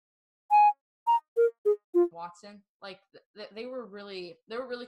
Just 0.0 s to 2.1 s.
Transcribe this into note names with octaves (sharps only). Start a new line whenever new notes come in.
G#5
A#5
A#4
G#4
F4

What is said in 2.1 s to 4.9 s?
Watson. Like th- they were really they were really